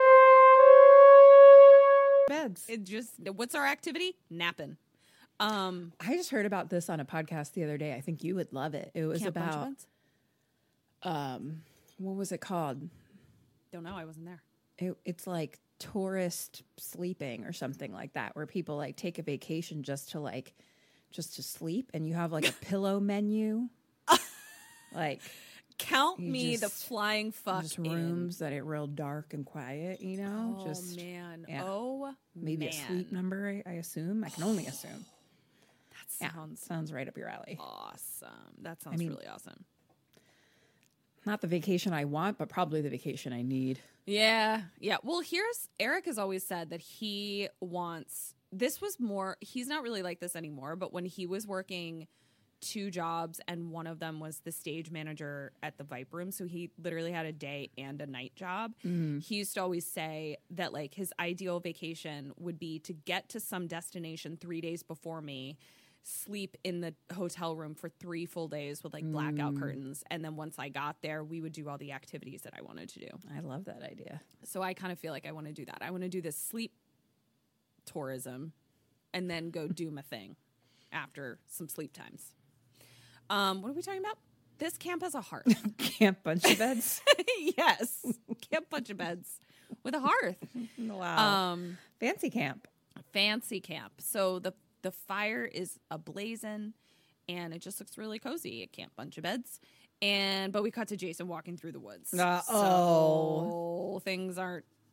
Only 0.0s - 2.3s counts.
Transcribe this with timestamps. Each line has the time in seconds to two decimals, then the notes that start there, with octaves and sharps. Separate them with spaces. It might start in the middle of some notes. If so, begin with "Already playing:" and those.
Already playing: C5
0.58 C#5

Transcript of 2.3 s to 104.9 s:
of beds. It just what's our activity? Napping. Um, I just heard about this on a podcast the other day. I think you would love it. It was camp bunch of about beds? what was it called? Don't know. I wasn't there. It, it's like tourist sleeping or something like that, where people like take a vacation just to like just to sleep, and you have like a pillow menu, like Count me the flying fuck just in. rooms that are real dark and quiet. You know, Oh just man. yeah. Oh maybe man. a sleep number. I, I assume. I can only assume. That Yeah, sounds sounds right up your alley. awesome. That sounds mean- really awesome. Not the vacation I want, but probably the vacation I need. Yeah. Yeah. Well, here's Eric has always said that he wants this was more he's not really like this anymore, but when he was working two jobs and one of them was the stage manager at the Viper Room, so he literally had a day and a night job. Mm-hmm. He used to always say that like his ideal vacation would be to get to some destination 3 days before me. Sleep in the hotel room for three full days with like blackout mm. curtains. And then once I got there, we would do all the activities that I wanted to do. I love that idea. So I kind of feel like I want to do that. I want to do this sleep tourism and then go do my thing after some sleep times. Um, what are we talking about? This camp has a hearth. Camp bunch of beds. yes. Camp bunch of beds with a hearth. wow. Um, Fancy camp. fancy camp. So the the fire is ablazing and it just looks really cozy at camp bunch of beds. And but we cut to Jason walking through the woods. Uh, so things aren't